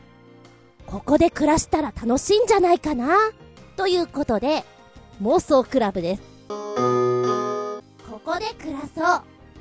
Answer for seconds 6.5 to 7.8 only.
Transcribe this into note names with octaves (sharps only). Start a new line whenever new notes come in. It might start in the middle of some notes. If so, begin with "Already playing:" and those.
Already playing: G#3 C#4
B2 B3
G#3 B3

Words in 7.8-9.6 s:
ここで暮らそう。